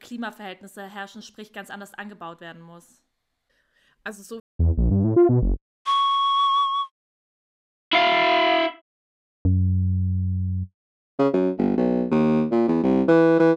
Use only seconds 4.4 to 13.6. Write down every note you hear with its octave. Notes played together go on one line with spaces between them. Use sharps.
E2
A#1
G2
A2
F4
B2
F#1
C#6
E4 F5
F#2
C#3
F#2
G1
B1
D#2
A#2
E2
C2
E3
E3